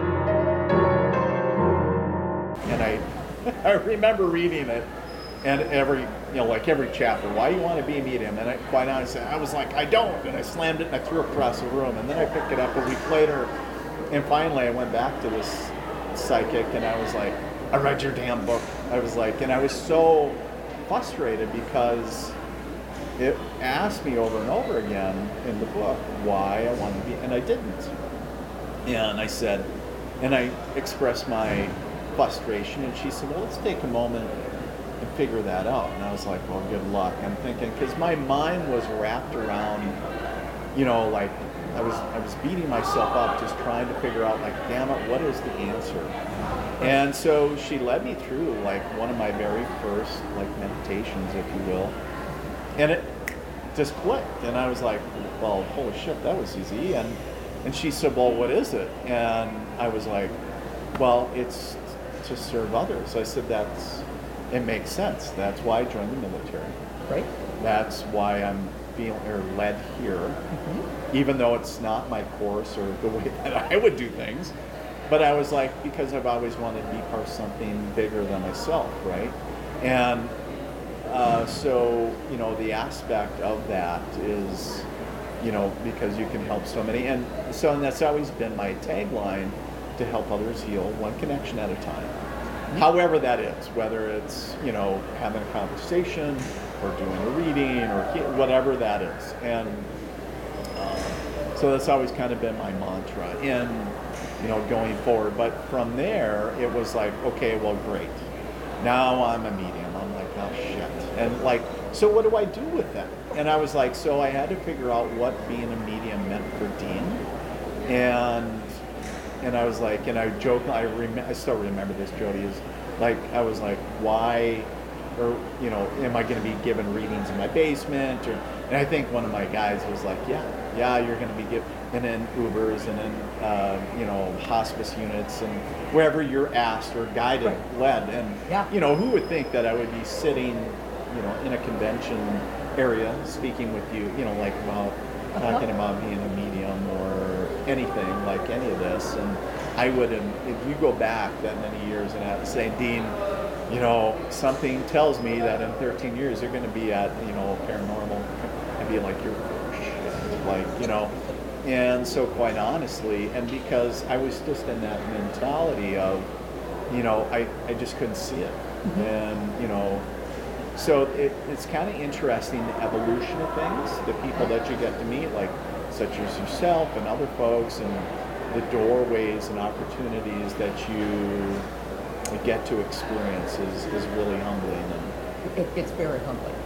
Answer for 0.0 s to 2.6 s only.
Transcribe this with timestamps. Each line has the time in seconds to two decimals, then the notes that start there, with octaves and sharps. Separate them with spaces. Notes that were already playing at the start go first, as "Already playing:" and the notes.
Already playing: F1 F2 D#3 F#3 C#5
0.27 D#5
0.69 F1 F2 D#3 F#3 C#5
1.13 C5
1.56 F1 F2 D#3 F#3